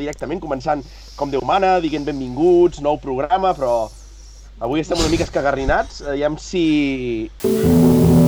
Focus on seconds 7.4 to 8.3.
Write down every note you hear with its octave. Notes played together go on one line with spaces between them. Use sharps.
A3
E2
B2
E2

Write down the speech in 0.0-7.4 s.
directament, començant com Déu mana, dient benvinguts, nou programa, però avui estem una mica escagarrinats. Aviam si